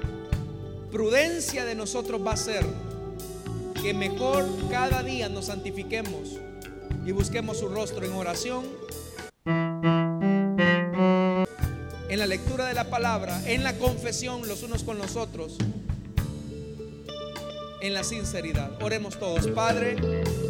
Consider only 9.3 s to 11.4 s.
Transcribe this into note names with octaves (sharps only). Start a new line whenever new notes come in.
E3
E3
G3
F3
F#3